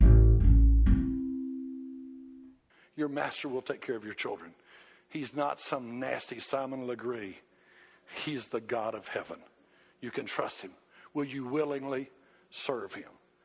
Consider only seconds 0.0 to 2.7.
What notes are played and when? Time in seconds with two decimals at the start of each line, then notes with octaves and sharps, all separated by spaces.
0.01 A1
0.40 A1 C#4
0.86 C4 E4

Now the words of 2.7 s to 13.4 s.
Your master will take care of your children. He's not some nasty Simon Legree. He's the God of heaven. You can trust him. Will you willingly serve him?